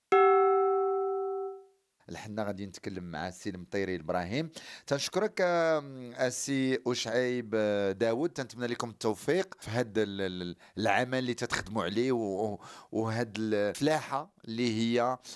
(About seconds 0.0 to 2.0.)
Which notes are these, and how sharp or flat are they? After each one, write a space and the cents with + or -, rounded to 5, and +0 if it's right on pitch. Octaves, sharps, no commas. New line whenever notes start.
G4 -10 F#5 +0 E6 +0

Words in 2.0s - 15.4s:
الحنا غادي نتكلم مع السي المطيري إبراهيم. تنشكرك السي أشعيب آه، داود تنتمنى لكم التوفيق في هذا العمل اللي تتخدموا عليه وهاد الفلاحة اللي هي